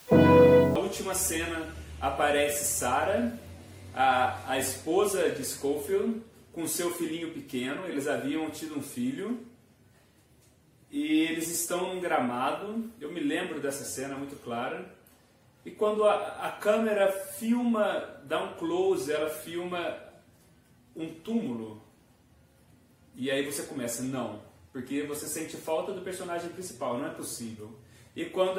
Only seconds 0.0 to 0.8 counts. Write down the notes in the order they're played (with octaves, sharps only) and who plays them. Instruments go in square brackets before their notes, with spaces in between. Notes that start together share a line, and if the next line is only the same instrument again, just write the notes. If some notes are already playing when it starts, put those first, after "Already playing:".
[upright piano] F#2 C#3 E3 B3 D#4 [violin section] B4